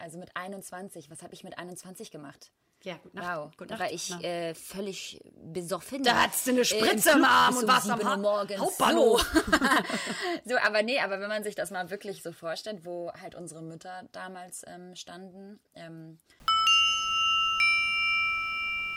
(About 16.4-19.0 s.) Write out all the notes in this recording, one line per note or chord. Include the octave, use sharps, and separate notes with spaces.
E6
F7
D7